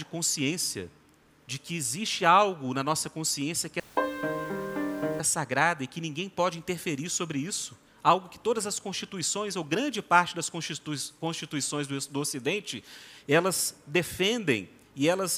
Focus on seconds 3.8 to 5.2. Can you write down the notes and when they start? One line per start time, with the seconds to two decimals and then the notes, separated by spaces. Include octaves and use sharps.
3.97 D4 C5
4.23 D#3
4.50 G3
4.76 D4
5.02 D#3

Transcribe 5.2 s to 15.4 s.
é sagrado e que ninguém pode interferir sobre isso, algo que todas as constituições, ou grande parte das constituições do, do Ocidente, elas defendem e elas